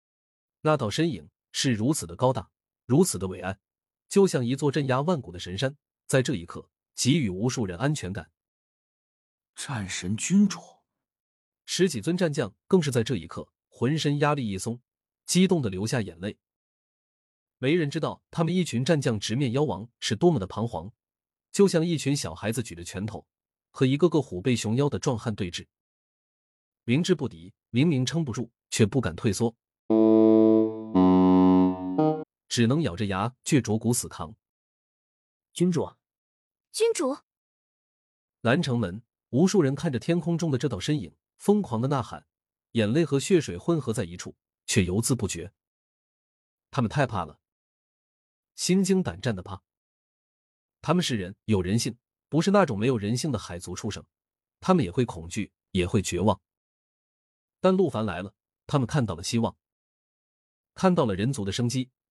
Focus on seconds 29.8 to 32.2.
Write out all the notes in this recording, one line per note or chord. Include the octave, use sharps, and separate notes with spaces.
A2
F#2
D#3